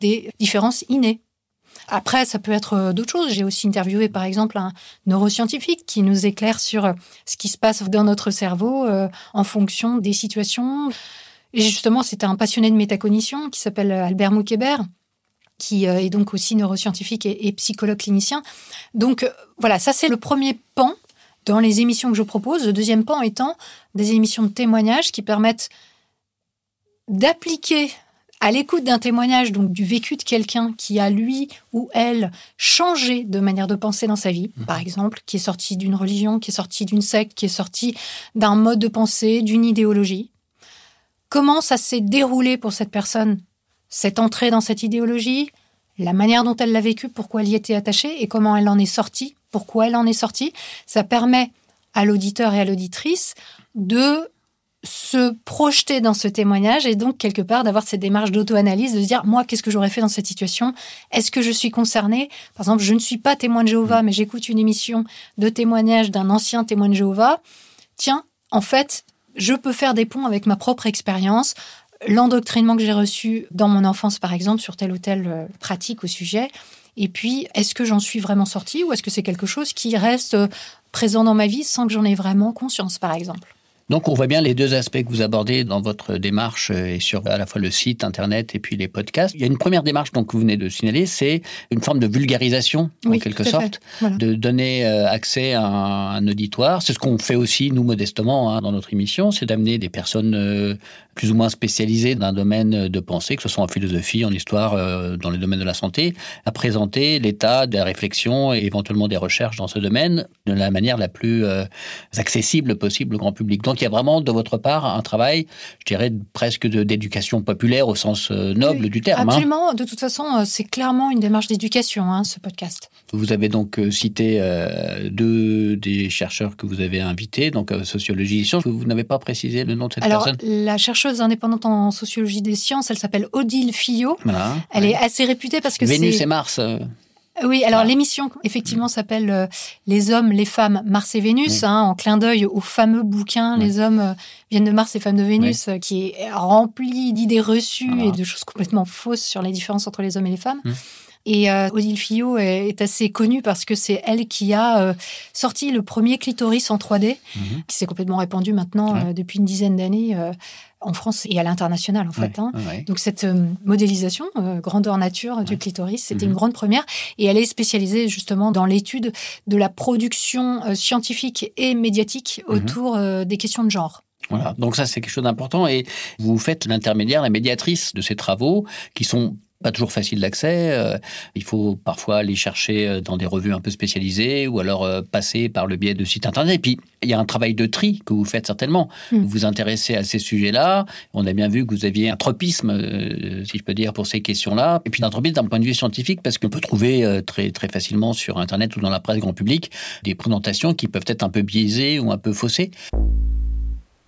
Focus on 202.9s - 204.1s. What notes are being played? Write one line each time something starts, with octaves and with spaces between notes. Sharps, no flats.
A1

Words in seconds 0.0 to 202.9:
des différences innées après, ça peut être euh, d'autres choses. J'ai aussi interviewé, par exemple, un neuroscientifique qui nous éclaire sur euh, ce qui se passe dans notre cerveau euh, en fonction des situations. Et justement, c'était un passionné de métacognition qui s'appelle Albert Moukébert, qui euh, est donc aussi neuroscientifique et, psychologue clinicien. Donc euh, voilà, ça c'est le premier pan dans les émissions que je propose. Le deuxième pan étant des émissions de témoignages qui permettent d'appliquer à l'écoute d'un témoignage, donc du vécu de quelqu'un qui a lui ou elle changé de manière de penser dans sa vie, par exemple, qui est sorti d'une religion, qui est sorti d'une secte, qui est sorti d'un mode de pensée, d'une idéologie. Comment ça s'est déroulé pour cette personne, cette entrée dans cette idéologie, la manière dont elle l'a vécu, pourquoi elle y était attachée et comment elle en est sortie, pourquoi elle en est sortie? Ça permet à l'auditeur et à l'auditrice de se projeter dans ce témoignage et donc quelque part d'avoir cette démarche d'auto-analyse, de se dire moi qu'est-ce que j'aurais fait dans cette situation? Est-ce que je suis concernée? Par exemple, je ne suis pas témoin de Jéhovah, mais j'écoute une émission de témoignage d'un ancien témoin de Jéhovah. Tiens, en fait, je peux faire des ponts avec ma propre expérience, l'endoctrinement que j'ai reçu dans mon enfance, par exemple, sur telle ou telle euh, pratique au sujet. Et puis, est-ce que j'en suis vraiment sortie ou est-ce que c'est quelque chose qui reste euh, présent dans ma vie sans que j'en ai vraiment conscience, par exemple? Donc on voit bien les deux aspects que vous abordez dans votre démarche euh, et sur à la fois le site internet et puis les podcasts. Il y a une première démarche donc que vous venez de signaler, c'est une forme de vulgarisation en quelque sorte. Voilà. de donner euh, accès à un, un auditoire. C'est ce qu'on fait aussi nous modestement hein, dans notre émission, c'est d'amener des personnes euh, plus ou moins spécialisées d'un domaine de pensée, que ce soit en philosophie, en histoire, euh, dans les domaines de la santé, à présenter l'état des réflexions et éventuellement des recherches dans ce domaine de la manière la plus euh, accessible possible au grand public. Donc il y a vraiment de votre part un travail, je dirais presque d'éducation populaire au sens euh, noble Oui, du terme. hein. Absolument. De toute façon, c'est clairement une démarche d'éducation, hein, ce podcast. Vous avez donc cité euh, deux des chercheurs que vous avez invités, donc sociologie et sciences. Vous n'avez pas précisé le nom de cette Alors, personne? la chercheuse indépendante en sociologie des sciences, elle s'appelle Odile Fillot. Voilà. Elle Ouais. est assez réputée parce que Vénus c'est... et Mars. euh, Oui, alors l'émission effectivement s'appelle euh, Les hommes, les femmes, Mars et Vénus, hein, en clin d'œil au fameux bouquin. Les hommes euh, viennent de Mars et femmes de Vénus, euh, qui est rempli d'idées reçues Voilà. et de choses complètement fausses sur les différences entre les hommes et les femmes. Mm. Et Odile Fillot est, est assez connue parce que c'est elle qui a sorti le premier clitoris en 3D, mhm. qui s'est complètement répandu maintenant depuis une dizaine d'années en France et à l'international en fait. Ouais, hein. ouais. Donc cette euh, modélisation, euh, grandeur nature du Ouais. clitoris, c'était Mhm. une grande première. Et elle est spécialisée justement dans l'étude de la production euh, scientifique et médiatique Mhm. autour des questions de genre. Voilà. Donc ça, c'est quelque chose d'important. Et vous faites l'intermédiaire, la médiatrice de ces travaux qui sont pas toujours faciles d'accès. Euh, il faut parfois les chercher euh, dans des revues un peu spécialisées ou alors euh, passer par le biais de sites internet. Et puis, il y a un travail de tri que vous faites certainement. Mm. Vous vous intéressez à ces sujets-là. On a bien vu que vous aviez un tropisme, si je peux dire, pour ces questions-là. Et puis un tropisme d'un point de vue scientifique parce qu'on peut trouver très, très facilement sur Internet ou dans la presse grand public des présentations qui peuvent être un peu biaisées ou un peu faussées.